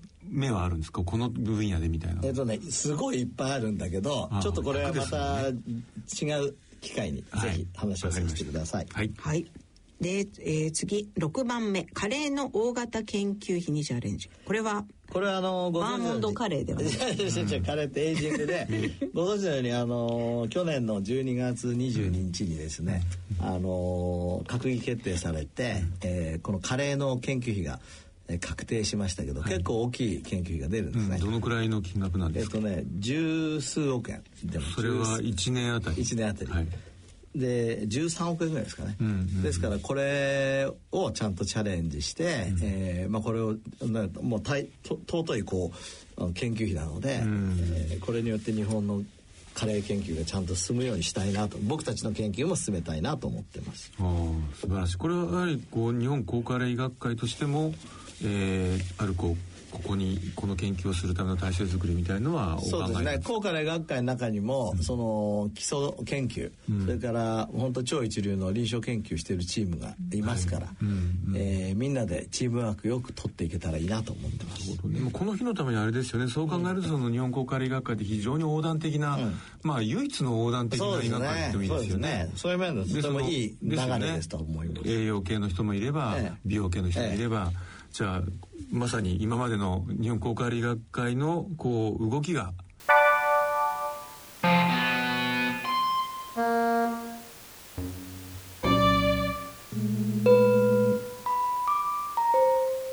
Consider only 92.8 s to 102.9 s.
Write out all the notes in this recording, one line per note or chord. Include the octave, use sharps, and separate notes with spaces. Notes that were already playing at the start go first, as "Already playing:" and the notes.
D5 F#5 A5 B5 D6
C3 F3 F4
B2 B3
C6
A#3
F#2
C2 A#2 F#3 C#4 D5
A#2 G#3 A3
B4
B5
D6
A#5
C5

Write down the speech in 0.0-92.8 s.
目はあるんですか？この分野でみたいなえっとね、すごいいっぱいあるんだけどあ、ちょっとこれはまた楽違う機会にぜはい。ひ話をさせてください。はい。はい で、えー、次6番目カレーの大型研究費にチャレンジ。これはこれはあのごバーモンドカレーではない。カレーってエイジングで。ご存知のようにあの去年の12月22日にですね あの閣議決定されて、えーこのカレーの研究費がえー確定しましたけど、結構大きい研究費が出るんですね、どのくらいの金額なんですか？えっとね十数億円出ますそれは1年あたり。1年あたり、はい で13億円ぐらいですかね、うんうん、ですからこれをちゃんとチャレンジして、うん、えー、まあ、これをもうたいと尊いこう研究費なので、うん、えー、これによって日本のカレー研究がちゃんと進むようにしたいなと僕たちの研究も進めたいなと思ってます。あ素晴らしい。これはやはりこう日本高カレー医学会としても、えー、あるこうここにこの研究をするための体制作りみたいのはそうですね。高価な学会の中にも、うん、その基礎研究、うん、それから本当超一流の臨床研究しているチームがいますから、はいえー、みんなでチームワークよく取っていけたらいいなと思ってます。でもこの日のためにあれですよね。そう考えるとその日本高科医学会って非常に横断的な、うん、まあ唯一の横断的な医学会ってもいいですよね。そういう面でとてもいい流れですと思います。栄養系の人もいれば、ええ、美容系の人もいれば、えじゃあまさに今までの日本高科理学会のこう動きが